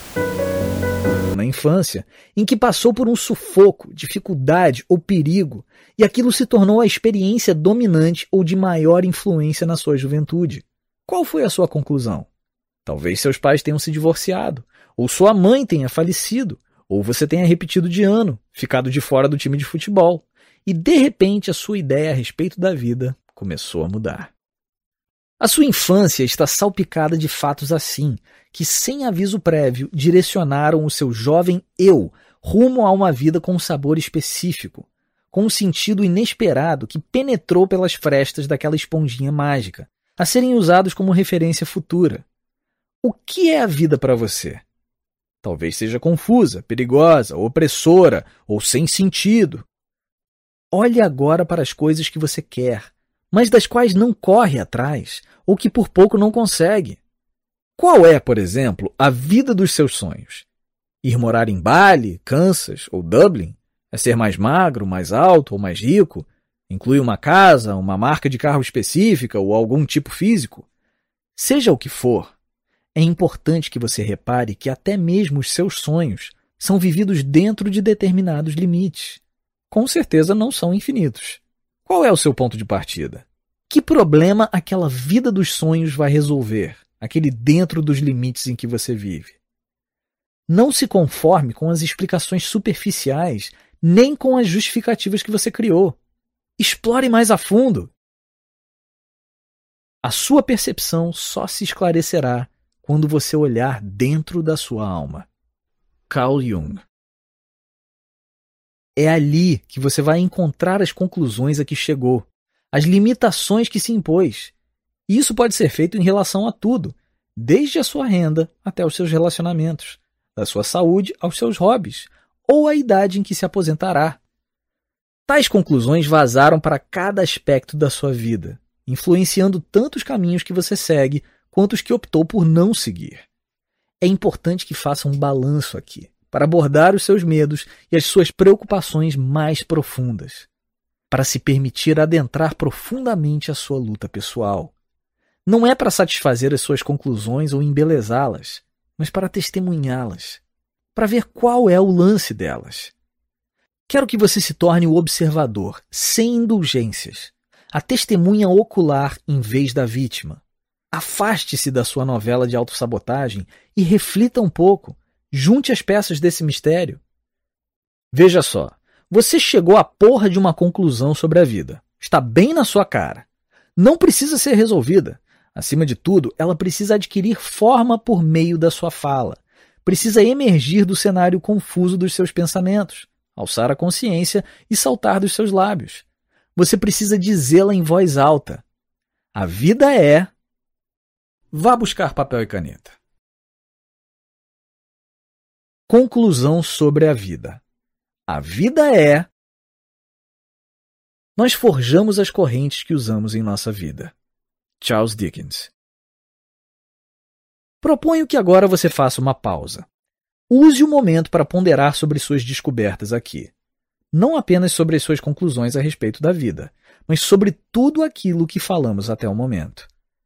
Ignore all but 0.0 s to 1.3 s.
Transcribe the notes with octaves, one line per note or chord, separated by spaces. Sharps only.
F#2 D#3 B4
C#5
F#1 B4
B4
F#2 D#3 B4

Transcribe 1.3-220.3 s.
na infância, em que passou por um sufoco, dificuldade ou perigo, e aquilo se tornou a experiência dominante ou de maior influência na sua juventude. Qual foi a sua conclusão? Talvez seus pais tenham se divorciado, ou sua mãe tenha falecido, ou você tenha repetido de ano, ficado de fora do time de futebol, e de repente a sua ideia a respeito da vida começou a mudar. A sua infância está salpicada de fatos assim, que sem aviso prévio direcionaram o seu jovem eu rumo a uma vida com um sabor específico, com um sentido inesperado que penetrou pelas frestas daquela esponjinha mágica, a serem usados como referência futura. O que é a vida para você? Talvez seja confusa, perigosa, opressora ou sem sentido. Olhe agora para as coisas que você quer, mas das quais não corre atrás ou que por pouco não consegue. Qual é, por exemplo, a vida dos seus sonhos? Ir morar em Bali, Kansas ou Dublin? É ser mais magro, mais alto ou mais rico? Inclui uma casa, uma marca de carro específica ou algum tipo físico? Seja o que for, é importante que você repare que até mesmo os seus sonhos são vividos dentro de determinados limites. Com certeza não são infinitos. Qual é o seu ponto de partida? Que problema aquela vida dos sonhos vai resolver, aquele dentro dos limites em que você vive? Não se conforme com as explicações superficiais, nem com as justificativas que você criou. Explore mais a fundo. A sua percepção só se esclarecerá quando você olhar dentro da sua alma. Carl Jung. É ali que você vai encontrar as conclusões a que chegou, as limitações que se impôs. E isso pode ser feito em relação a tudo, desde a sua renda até os seus relacionamentos, da sua saúde aos seus hobbies, ou a idade em que se aposentará. Tais conclusões vazaram para cada aspecto da sua vida, influenciando tanto os caminhos que você segue quanto os que optou por não seguir. É importante que faça um balanço aqui, para abordar os seus medos e as suas preocupações mais profundas, para se permitir adentrar profundamente a sua luta pessoal. Não é para satisfazer as suas conclusões ou embelezá-las, mas para testemunhá-las, para ver qual é o lance delas. Quero que você se torne o observador, sem indulgências, a testemunha ocular em vez da vítima, Afaste-se da sua novela de autossabotagem e reflita um pouco. Junte as peças desse mistério. Veja só, você chegou à porra de uma conclusão sobre a vida. Está bem na sua cara. Não precisa ser resolvida. Acima de tudo, ela precisa adquirir forma por meio da sua fala. Precisa emergir do cenário confuso dos seus pensamentos, alçar a consciência e saltar dos seus lábios. Você precisa dizê-la em voz alta. A vida é Vá buscar papel e caneta. Conclusão sobre a vida. A vida é. Nós forjamos as correntes que usamos em nossa vida. Charles Dickens. Proponho que agora você faça uma pausa. Use o momento para ponderar sobre suas descobertas aqui. Não apenas sobre as suas conclusões a respeito da vida, mas sobre tudo aquilo que falamos até o momento